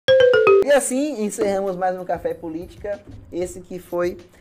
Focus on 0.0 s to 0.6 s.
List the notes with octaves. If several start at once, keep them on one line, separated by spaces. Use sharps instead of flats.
C5
B4
A4
G4